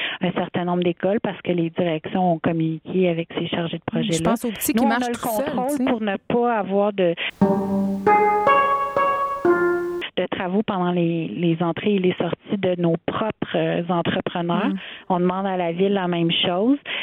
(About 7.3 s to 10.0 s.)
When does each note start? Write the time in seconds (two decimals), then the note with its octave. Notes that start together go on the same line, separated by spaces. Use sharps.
7.41 G3
8.07 G#4
8.47 C#5
8.97 C#5
9.45 F4